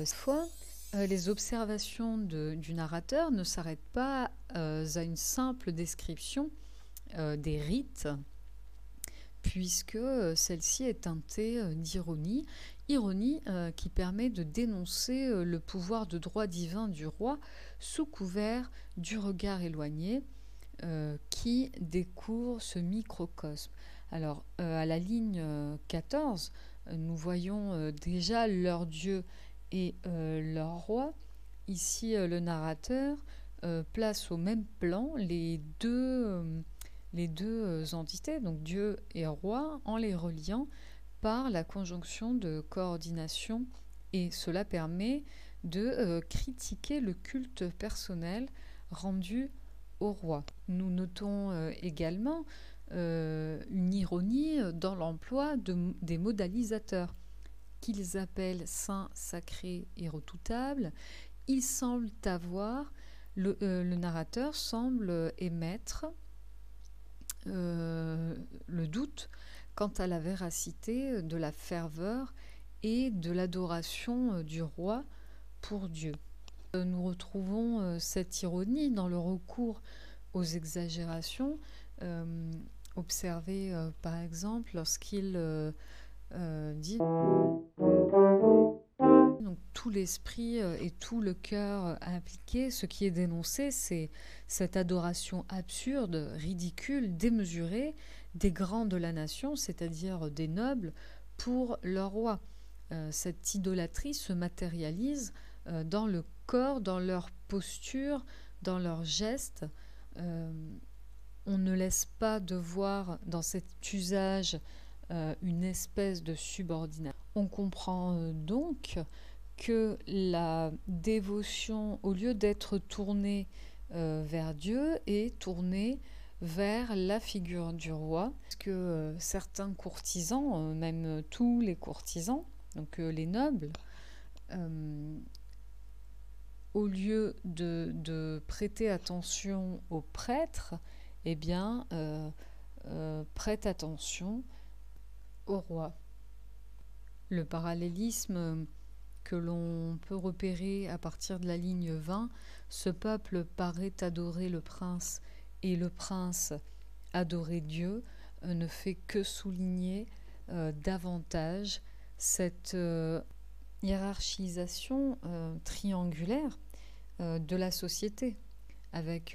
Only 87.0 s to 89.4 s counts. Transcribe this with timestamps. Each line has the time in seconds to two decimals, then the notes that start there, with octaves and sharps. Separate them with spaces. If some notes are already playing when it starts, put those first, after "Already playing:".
Already playing: E3
87.19 C2 B2
87.80 E2 D#3 F#3
88.10 G3
88.40 D#2 D#3 A3
89.00 D#2 D#3 C4